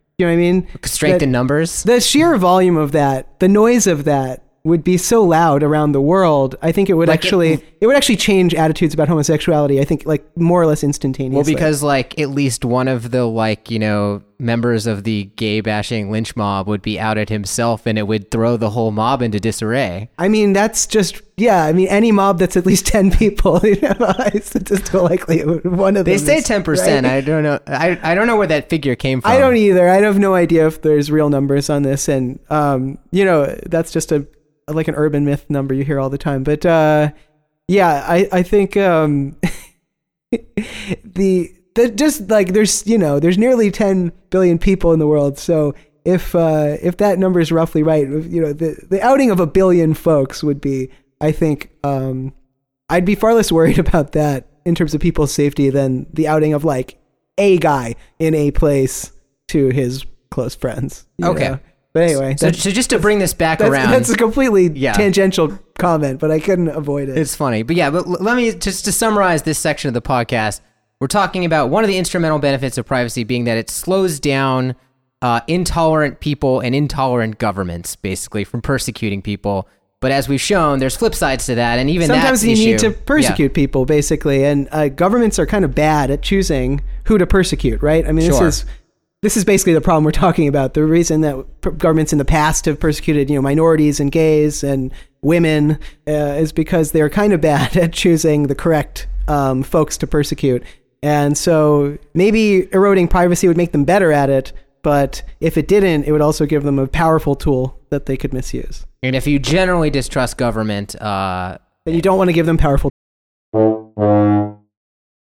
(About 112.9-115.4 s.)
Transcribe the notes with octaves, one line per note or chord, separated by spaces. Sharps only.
A2
G#2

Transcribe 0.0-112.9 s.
You know what I mean? strength That- in numbers. the sheer volume of that, the noise of that would be so loud around the world. I think it would Like actually it, would actually change attitudes about homosexuality. I think like more or less instantaneously. Well, because like at least one of the like you know members of the gay bashing lynch mob would be outed himself, and it would throw the whole mob into disarray. I mean that's just yeah. I mean any mob that's at least ten people, you know, statistical likelihood one of They them. They say ten percent. right? I don't know. I I don't know where that figure came from. I don't either. I have no idea if there's real numbers on this, and um, you know, that's just a like an urban myth number you hear all the time. But uh, yeah, I I think um, the the just like there's you know there's nearly 10 billion people in the world, so if uh, if that number is roughly right, you know, the the outing of a billion folks would be, I think, um, I'd be far less worried about that in terms of people's safety than the outing of like a guy in a place to his close friends. Okay. know? But anyway, So, so just to bring this back that's, around, that's a completely Yeah. tangential comment, but I couldn't avoid it. It's funny, but yeah. But let me just to summarize this section of the podcast. We're talking about one of the instrumental benefits of privacy being that it slows down uh, intolerant people and intolerant governments, basically, from persecuting people. But as we've shown, there's flip sides to that, and even Sometimes you need to persecute people, basically, and uh, governments are kind of bad at choosing who to persecute, right? I mean, Sure. this is this is basically the problem we're talking about. The reason that governments in the past have persecuted, you know, minorities and gays and women uh, is because they're kind of bad at choosing the correct um, folks to persecute. And so maybe eroding privacy would make them better at it, but if it didn't, it would also give them a powerful tool that they could misuse. And if you generally distrust government, uh, And you don't want to give them powerful